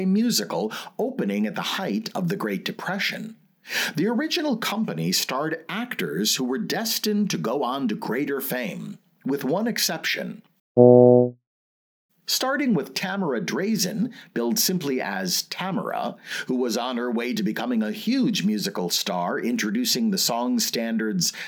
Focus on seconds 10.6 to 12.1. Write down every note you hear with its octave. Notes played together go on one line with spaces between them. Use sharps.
B2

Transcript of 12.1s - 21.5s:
Starting with Tamara Drasin, billed simply as Tamara, who was on her way to becoming a huge musical star, introducing the song standards